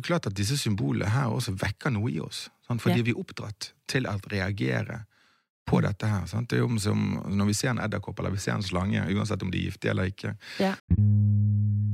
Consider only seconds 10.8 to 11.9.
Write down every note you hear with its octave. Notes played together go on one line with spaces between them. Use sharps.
F2
G#2